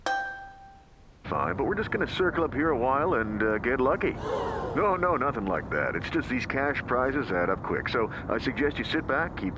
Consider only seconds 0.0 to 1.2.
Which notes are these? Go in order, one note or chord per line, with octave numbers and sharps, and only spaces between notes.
G5